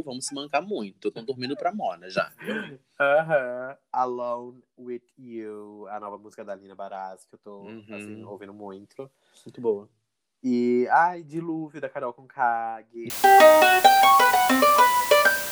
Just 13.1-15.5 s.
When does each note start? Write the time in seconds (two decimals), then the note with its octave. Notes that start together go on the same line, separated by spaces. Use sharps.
13.24 G4
13.40 D#4
13.62 F#4
13.84 G5
14.03 C#6
14.19 B4
14.33 F#5
14.49 C4
14.62 D5
14.78 B4
15.11 D5
15.25 G6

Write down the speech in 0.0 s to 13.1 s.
Vamos se mancar muito. Estão dormindo pra Mona já. Aham. Alone with You, a nova música da Lina Barás, que eu tô Uhum. assim, ouvindo muito. Muito boa. E, ai, Dilúvio da Carol com Kag.